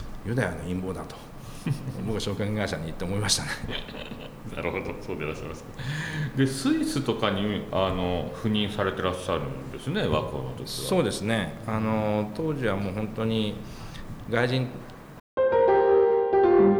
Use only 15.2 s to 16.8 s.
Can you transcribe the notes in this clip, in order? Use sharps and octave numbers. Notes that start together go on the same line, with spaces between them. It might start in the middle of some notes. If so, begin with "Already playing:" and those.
C5
A#4
G4
G4
F4
G3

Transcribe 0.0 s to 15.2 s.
ユダヤの陰謀だと僕は証券会社に行って思いましたね。なるほどそうでいらっしゃいますでスイスとかにあの赴任されてらっしゃるんですね和光の時は。そうですね。あの当時はもう本当に外人